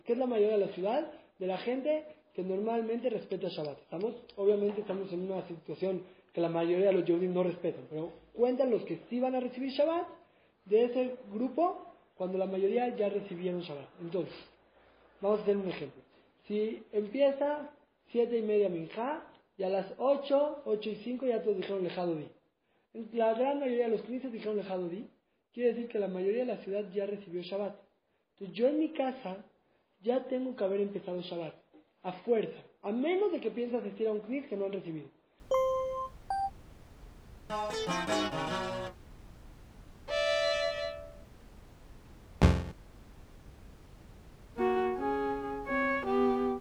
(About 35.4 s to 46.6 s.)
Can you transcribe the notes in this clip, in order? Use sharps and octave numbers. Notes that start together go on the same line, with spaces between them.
C5 C6
G5
G#3
B3 A4
F3 C4 E4
G2 B3 F#4
C3 D#3
A#2 F#3
D5 E5
C2 F2
A#3 F#4
C#4 G#4
C4 C#5
B3 G4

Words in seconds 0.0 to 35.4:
¿Qué es la mayoría de la ciudad? De la gente que normalmente respeta Shabbat. Estamos, obviamente estamos en una situación que la mayoría de los Yehudim no respetan, pero cuentan los que sí van a recibir Shabbat de ese grupo cuando la mayoría ya recibieron Shabbat. Entonces, vamos a hacer un ejemplo. Si empieza siete y media Minjá y a las 8, 8 y 5 ya todos dijeron Lejado Di. La gran mayoría de los cristianos dijeron Lejado Di. Quiere decir que la mayoría de la ciudad ya recibió Shabbat. Entonces yo en mi casa ya tengo que haber empezado Shabbat. A fuerza. A menos de que pienses asistir a un CNIS que no han recibido.